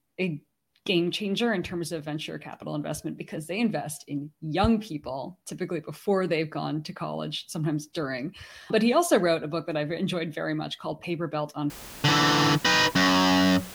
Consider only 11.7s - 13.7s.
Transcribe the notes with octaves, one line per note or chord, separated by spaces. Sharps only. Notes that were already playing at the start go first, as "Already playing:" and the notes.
D3 E3
D#4 B4
F#2